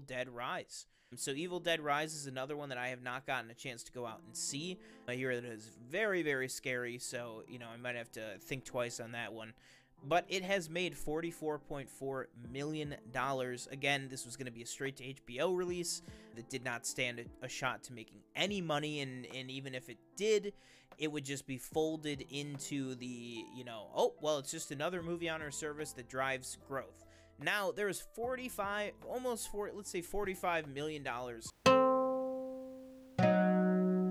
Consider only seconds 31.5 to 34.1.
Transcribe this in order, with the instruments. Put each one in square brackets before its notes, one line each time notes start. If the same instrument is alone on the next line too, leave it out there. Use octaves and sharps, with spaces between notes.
[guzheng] C4
[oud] F#3 D#4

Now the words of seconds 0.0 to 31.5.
Dead Rise. So Evil Dead Rise is another one that I have not gotten a chance to go out and see. I hear that it is very, very scary, so you know I might have to think twice on that one but it has made $44.4 million. Again, this was going to be a straight to HBO release that did not stand a, shot to making any money, and, and even if it did, it would just be folded into the, you know, oh, well, it's just another movie on our service that drives growth. Now, there is 45, almost four, let's say $45 million